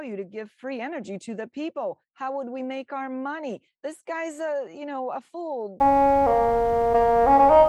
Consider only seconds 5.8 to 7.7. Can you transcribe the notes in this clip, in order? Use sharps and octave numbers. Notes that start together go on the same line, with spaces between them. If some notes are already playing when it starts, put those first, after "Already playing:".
Already playing: C#4
A#3
A#3
C#4
C#4
D#4